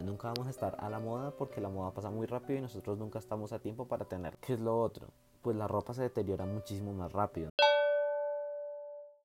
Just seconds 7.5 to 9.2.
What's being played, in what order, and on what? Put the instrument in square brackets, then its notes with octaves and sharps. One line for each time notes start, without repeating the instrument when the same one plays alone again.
[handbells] D5 A5